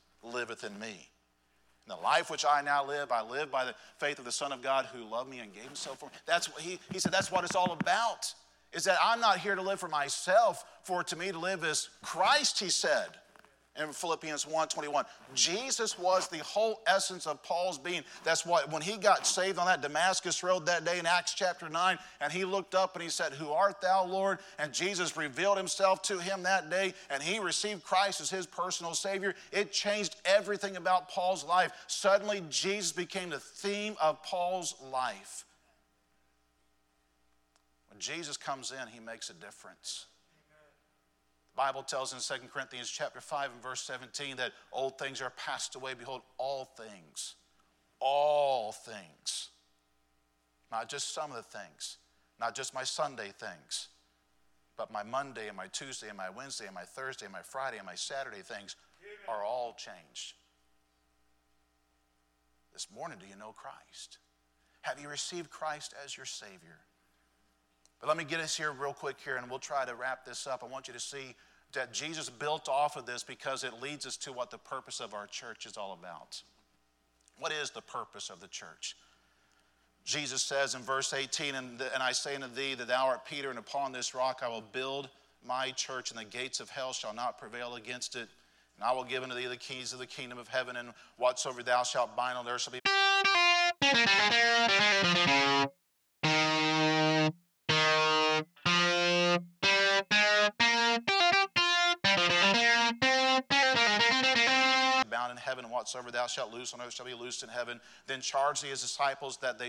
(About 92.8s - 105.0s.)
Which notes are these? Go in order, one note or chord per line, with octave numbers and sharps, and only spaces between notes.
G4
G4
F4
C#4
A#3
G3
G#3
A#3
G3
G#3
G3
F3
F3
C#3
D#3
D#3
F3
G3
G#3
A#3
G4
F4
G4
F4
G3
F3
F3
G3
A#3
C4
C#4
C4
A#3
G#3
A#3
C4
C4
A#3
C4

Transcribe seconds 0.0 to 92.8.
liveth in me. And the life which I now live, I live by the faith of the Son of God who loved me and gave himself for me. That's what he, he said, that's what it's all about is that I'm not here to live for myself, for to me to live is Christ, he said in Philippians 1:21. Jesus was the whole essence of Paul's being. That's why when he got saved on that Damascus road that day in Acts chapter 9, and he looked up and he said, Who art thou, Lord? And Jesus revealed himself to him that day, and he received Christ as his personal Savior. It changed everything about Paul's life. Suddenly, Jesus became the theme of Paul's life. When Jesus comes in, he makes a difference. Bible tells in 2 Corinthians chapter 5 and verse 17 that old things are passed away. Behold, all things, all things, not just some of the things, not just my Sunday things, but my Monday and my Tuesday and my Wednesday and my Thursday and my Friday and my Saturday things are all changed. This morning, do you know Christ? Have you received Christ as your Savior? But let me get us here real quick here and we'll try to wrap this up. I want you to see that Jesus built off of this because it leads us to what the purpose of our church is all about. What is the purpose of the church? Jesus says in verse 18, and, and I say unto thee that thou art Peter, and upon this rock I will build my church, and the gates of hell shall not prevail against it. And I will give unto thee the keys of the kingdom of heaven, and whatsoever thou shalt bind on earth shall be